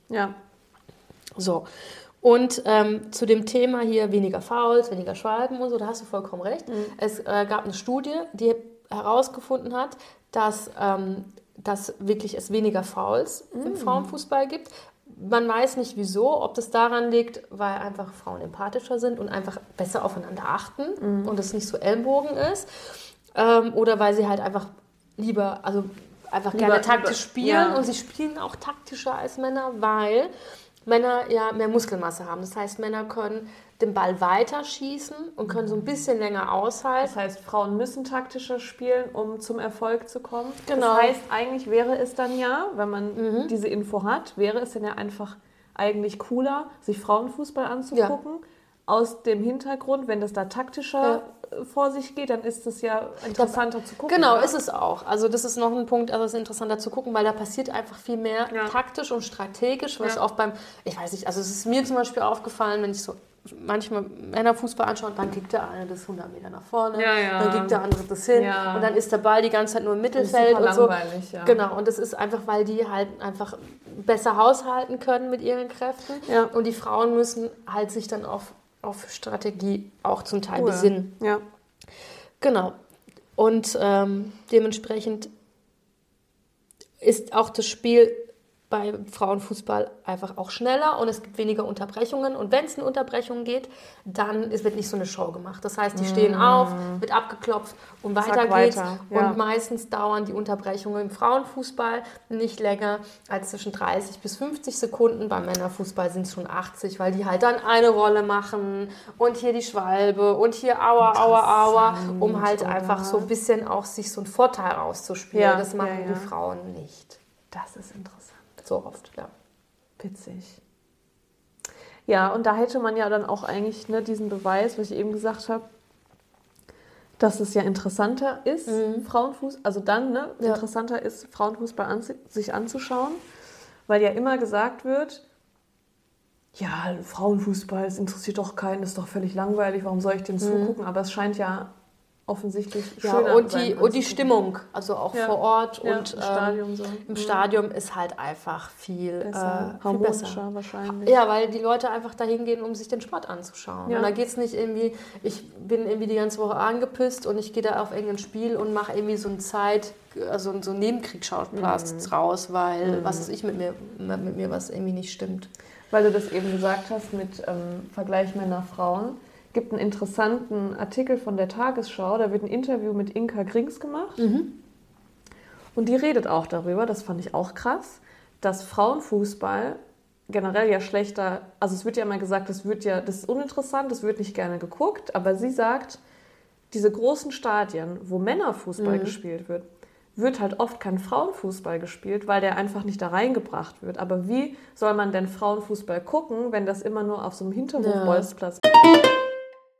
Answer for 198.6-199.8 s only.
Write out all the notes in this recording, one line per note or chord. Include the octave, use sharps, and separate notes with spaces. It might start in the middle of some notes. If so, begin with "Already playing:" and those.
D#5
A#5
E4
D5
C5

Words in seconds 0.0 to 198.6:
ja. So. Und ähm, zu dem Thema hier weniger Fouls, weniger Schwalben und so, da hast du vollkommen recht. Es äh, gab eine Studie, die herausgefunden hat, dass, ähm, dass wirklich es weniger Fouls im Frauenfußball gibt. Man weiß nicht wieso, ob das daran liegt, weil einfach Frauen empathischer sind und einfach besser aufeinander achten und es nicht so Ellenbogen ist. Ähm, oder weil sie halt einfach lieber, also einfach Lieber- gerne taktisch spielen ja. und sie spielen auch taktischer als Männer, weil Männer ja mehr Muskelmasse haben. Das heißt, Männer können den Ball weiter schießen und können so ein bisschen länger aushalten. Das heißt, Frauen müssen taktischer spielen, um zum Erfolg zu kommen. Genau. Das heißt, eigentlich wäre es dann ja, wenn man diese Info hat, wäre es dann ja einfach eigentlich cooler, sich Frauenfußball anzugucken. Aus dem Hintergrund, wenn das da taktischer äh, vor sich geht, dann ist es ja interessanter zu gucken. Genau, oder? ist es auch. Also das ist noch ein Punkt, also es ist interessanter zu gucken, weil da passiert einfach viel mehr Ja. taktisch und strategisch, was Ja. auch beim, ich weiß nicht, also es ist mir zum Beispiel aufgefallen, wenn ich so manchmal Männerfußball anschaue, dann kickt der eine das 100 Meter nach vorne, Ja, ja. dann kickt der andere das hin Ja. und dann ist der Ball die ganze Zeit nur im Das Mittelfeld und so. ja. Genau, und das ist einfach, weil die halt einfach besser haushalten können mit ihren Kräften Ja. und die Frauen müssen halt sich dann auf, auf Strategie auch zum Teil Cool. besinnen. Ja. Genau. Und ähm, dementsprechend ist auch das Spiel bei Frauenfußball einfach auch schneller und es gibt weniger Unterbrechungen. Und wenn es eine Unterbrechung geht, dann es wird nicht so eine Show gemacht. Das heißt, die stehen auf, wird abgeklopft und weiter Zack, geht's. weiter, ja. Und meistens dauern die Unterbrechungen im Frauenfußball nicht länger als zwischen 30 bis 50 Sekunden. Beim Männerfußball sind es schon 80, weil die halt dann eine Rolle machen und hier die Schwalbe und hier Aua, Aua, Aua, um halt oder? einfach so ein bisschen auch sich so einen Vorteil rauszuspielen. Ja, das machen ja. die Frauen nicht. Das ist interessant. So oft, ja. Witzig. Ja, und da hätte man ja dann auch eigentlich ne, diesen Beweis, was ich eben gesagt habe, dass es ja interessanter ist, Frauenfuß, also dann ne, Ja. interessanter ist, Frauenfußball anzu sich anzuschauen, weil ja immer gesagt wird, ja, Frauenfußball, das interessiert doch keinen, das ist doch völlig langweilig, warum soll ich dem zugucken? Aber es scheint ja offensichtlich Ja, schöner und die, und die. Stimmung, also auch Ja. vor Ort Ja, und im ähm, Stadion so. Im Mhm. Stadion ist halt einfach viel besser, äh, viel harmonischer besser. wahrscheinlich. Ja, weil die Leute einfach dahin gehen, um sich den Sport anzuschauen. Und da geht es nicht irgendwie, ich bin irgendwie die ganze Woche angepisst und ich gehe da auf irgendein Spiel und mache irgendwie so ein Zeit, also so einen Nebenkriegsschauplatz Mhm. raus, weil was ist ich mit mir, mit mir was irgendwie nicht stimmt. Weil du das eben gesagt hast mit ähm, Vergleich Männer-Frauen. Gibt einen interessanten Artikel von der Tagesschau. Da wird ein Interview mit Inka Grings gemacht. Und die redet auch darüber, das fand ich auch krass, dass Frauenfußball generell ja schlechter, also es wird ja immer gesagt, das wird ja, das ist uninteressant, das wird nicht gerne geguckt, aber sie sagt, diese großen Stadien, wo Männerfußball gespielt wird, wird halt oft kein Frauenfußball gespielt, weil der einfach nicht da reingebracht wird. Aber wie soll man denn Frauenfußball gucken, wenn das immer nur auf so einem Hinterhofbolzplatz